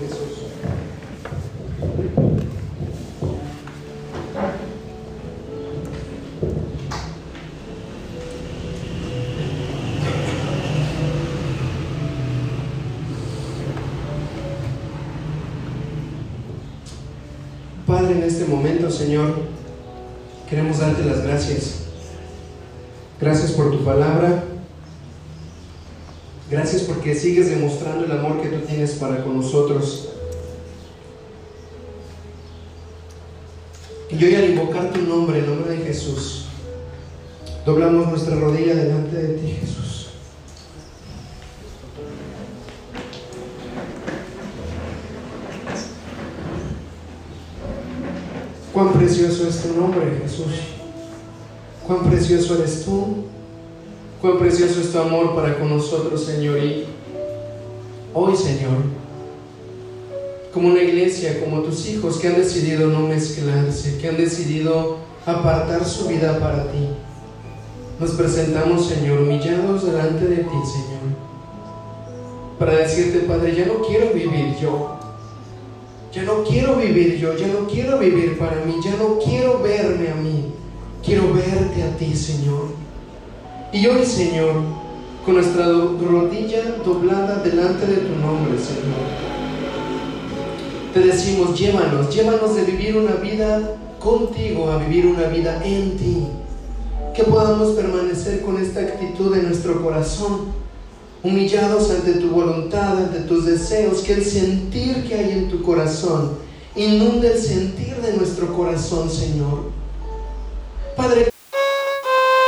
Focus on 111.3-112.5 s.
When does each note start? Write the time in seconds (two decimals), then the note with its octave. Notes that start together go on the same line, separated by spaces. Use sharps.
111.54 C#5
112.06 C5